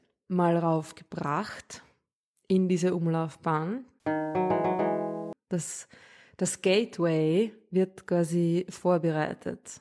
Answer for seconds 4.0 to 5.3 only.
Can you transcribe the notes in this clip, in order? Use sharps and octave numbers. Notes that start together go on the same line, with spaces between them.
D#3
F#3
E3 G#3
F#3
E3 G#3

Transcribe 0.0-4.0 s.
mal raufgebracht in diese Umlaufbahn.